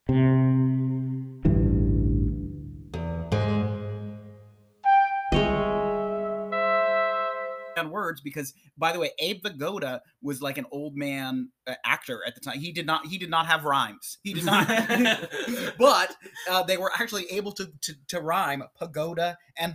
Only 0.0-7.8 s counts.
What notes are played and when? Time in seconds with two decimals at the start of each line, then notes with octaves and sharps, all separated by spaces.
0.09 C3
1.45 A1 D2 G2 E3
2.94 E2
3.32 G#2 G#3
4.86 G5
5.32 G3 G#3 C#5 D#5 E5
6.52 C5 E5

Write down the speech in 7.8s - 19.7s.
on words because by the way, Abe Vigoda was like an old man uh, actor at the time. He did not he did not have rhymes. He did not. but uh, they were actually able to, to to rhyme pagoda and